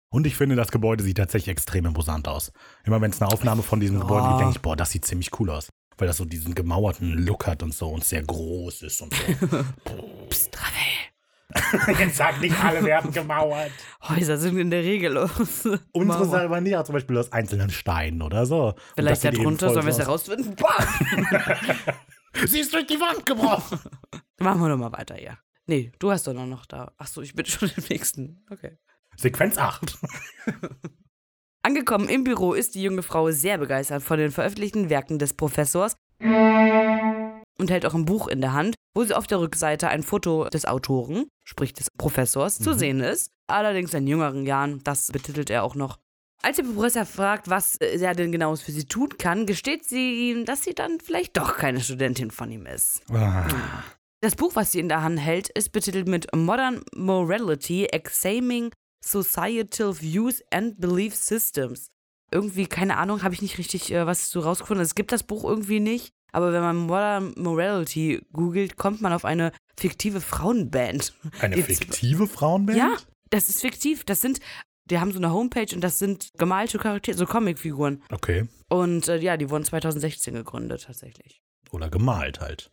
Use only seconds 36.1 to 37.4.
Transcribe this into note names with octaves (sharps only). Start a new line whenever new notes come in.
A3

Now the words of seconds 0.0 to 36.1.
Und ich finde, das Gebäude sieht tatsächlich extrem imposant aus. Immer wenn es eine Aufnahme von diesem Gebäude gibt, denke ich, boah, das sieht ziemlich cool aus. Weil das so diesen gemauerten Look hat und so und sehr groß ist und so. Psst, Ravel. Jetzt sag nicht, alle werden gemauert. Häuser sind in der Regel los. Unsere Mauer. selber nicht, zum Beispiel aus einzelnen Steinen oder so. Vielleicht darunter, voll sollen wir es aus. herausfinden? Sie ist durch die Wand gebrochen. Machen wir doch mal weiter, ja. Nee, du hast doch noch da. Achso, ich bin schon im nächsten. Okay. Sequenz 8. Angekommen im Büro ist die junge Frau sehr begeistert von den veröffentlichten Werken des Professors